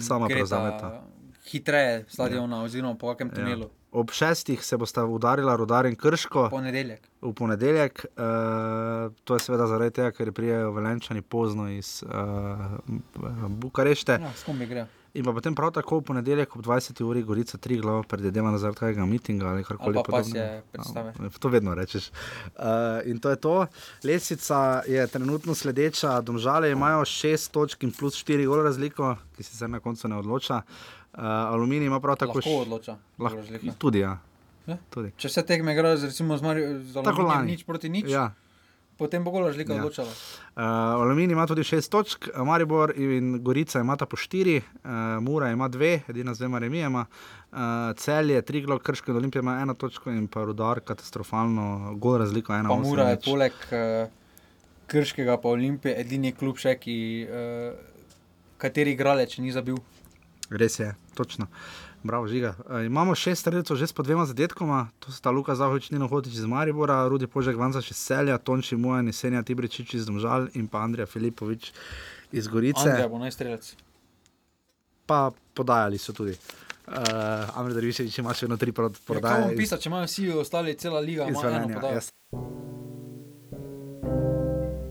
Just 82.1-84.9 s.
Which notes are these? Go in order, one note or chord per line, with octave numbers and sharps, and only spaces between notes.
B2 D3
C#3
C2 C3 D#3 C4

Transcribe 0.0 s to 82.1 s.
Sama gresta prevzameta. Hitreje stadiona, ja. oziroma po kakem tunelu. Ja. Ob šestih se bosta udarila Rudar in Krško. Ponedeljek. V ponedeljek, uh, to je seveda zaradi tega, ker prijajo velenčani pozno iz uh, Bukarešte. Ja, s kom bi grejo? In pa potem prav tako v ponedeljek ob 20. uri Gorica tri glava predvideva zaradi kakega mitinga ali karkoli pa podobnega. Ja, To vedno rečeš. Uh, in to je to. Lesica je trenutno sledeča, domžale imajo šest točk in plus štiri gol razliko, ki se zdaj na koncu ne odloča. Uh, aluminij ima prav tako Lahko š- odloča, Lahko, tudi, ja. Ja. Tudi. Če se tekme igrajo z, recimo, z, Mari, z Aluminijem nič proti nič, Ja. potem bo gola razlika Ja. odločala. Uh, Aluminij ima tudi šest točk, Maribor in Gorica imata po štiri, uh, Mura ima dve, edina z dvema remijema, uh, Celje, tri glov, Krško in Olimpija ima eno točko in pa Rudar katastrofalno, gol razliko ena. Pa Mura je nič. poleg uh, Krškega pa Olimpije edini klub še, ki, uh, kateri igralec ni zabil. Res je, točno. Bravo, žiga. Uh, imamo šest streljcev že s po dvema zadetkoma, to sta Luka Zahovič, Nino Hotič iz Maribora, Rudi Požek, Vanza iz Celja, Tonči Mujan, Senja Tibričič iz Domžal in pa Andrija Filipovič iz Gorice. Andrej bo najstrelec. Pa podajali so tudi. Uh, Amir Dariviševič ima še vedno tri Ja, kaj prodaje. iz- pisali, če imajo vsi ostali, cela liga, eno. Ja,